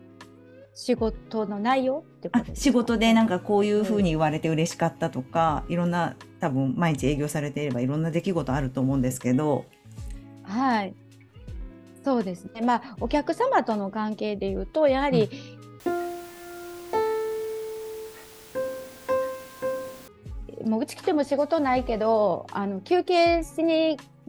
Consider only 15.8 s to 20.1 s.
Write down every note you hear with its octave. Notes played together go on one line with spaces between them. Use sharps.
F4
A4
C5
C5
C5